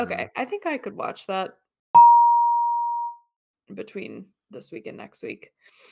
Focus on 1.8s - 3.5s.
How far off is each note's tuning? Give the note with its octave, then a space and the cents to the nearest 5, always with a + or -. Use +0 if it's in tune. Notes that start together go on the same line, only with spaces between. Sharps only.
A#5 +25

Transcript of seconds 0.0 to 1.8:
Okay, I think I could watch that